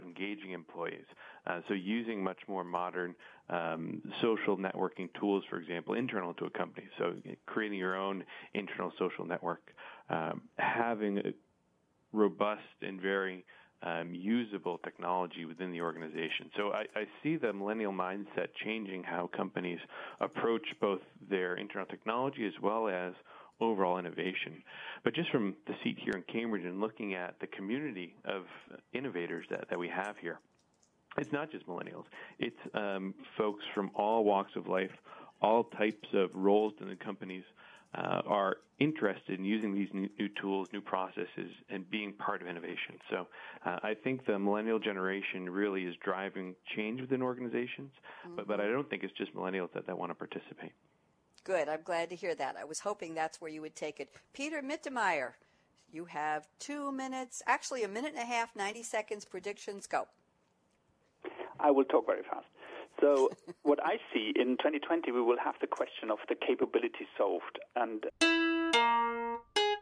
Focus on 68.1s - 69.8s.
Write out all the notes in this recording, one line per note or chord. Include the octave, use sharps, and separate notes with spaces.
E4
A#3
G#4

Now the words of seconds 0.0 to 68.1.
engaging employees. Uh, so using much more modern um, social networking tools, for example, internal to a company. So creating your own internal social network, um, having a robust and very um, usable technology within the organization. So I, I, see the millennial mindset changing how companies approach both their internal technology as well as overall innovation. But just from the seat here in Cambridge and looking at the community of innovators that, that we have here, it's not just millennials. It's um, folks from all walks of life, all types of roles in the companies uh, are interested in using these new, new, tools, new processes, and being part of innovation. So uh, I think the millennial generation really is driving change within organizations, mm-hmm. but, but I don't think it's just millennials that, that want to participate. Good. I'm glad to hear that. I was hoping that's where you would take it. Peter Mittermeier, You have two minutes, actually a minute and a half, 90 seconds. Predictions go. I will talk very fast. So what I see in 2020, we will have the question of the capability solved, and